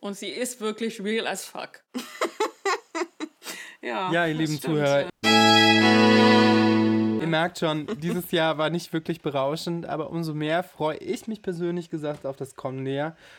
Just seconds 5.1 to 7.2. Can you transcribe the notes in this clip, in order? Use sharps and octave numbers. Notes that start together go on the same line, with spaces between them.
A2 E5 G#5
B3 F#4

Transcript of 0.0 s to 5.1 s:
Und sie ist wirklich real as fuck. Ja, Ja, ihr lieben stimmt, Zuhörer, ja.